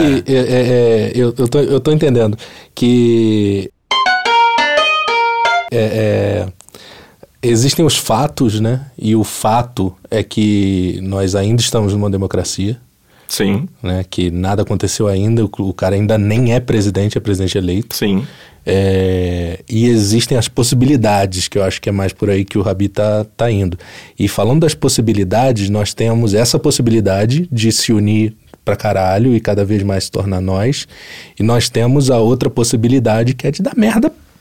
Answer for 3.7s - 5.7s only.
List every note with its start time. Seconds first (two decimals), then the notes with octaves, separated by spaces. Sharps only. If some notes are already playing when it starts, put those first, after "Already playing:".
3.91 C6
4.06 F#5
4.25 A#4
4.58 D4
4.77 D#5
5.08 A#4
5.45 F5